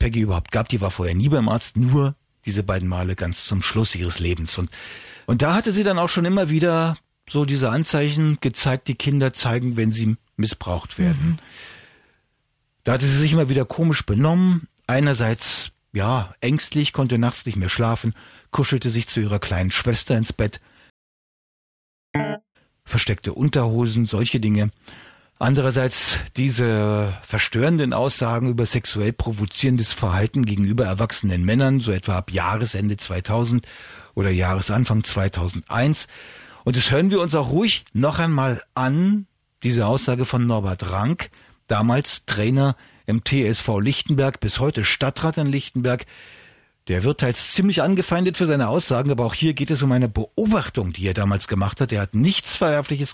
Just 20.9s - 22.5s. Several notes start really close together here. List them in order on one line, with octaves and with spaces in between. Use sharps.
D3 A3 G#3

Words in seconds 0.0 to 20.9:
Peggy überhaupt gab, die war vorher nie beim Arzt, nur diese beiden Male ganz zum Schluss ihres Lebens. Und, und da hatte sie dann auch schon immer wieder so diese Anzeichen gezeigt, die Kinder zeigen, wenn sie missbraucht werden. Mhm. Da hatte sie sich immer wieder komisch benommen. Einerseits, ja, ängstlich, konnte nachts nicht mehr schlafen, kuschelte sich zu ihrer kleinen Schwester ins Bett,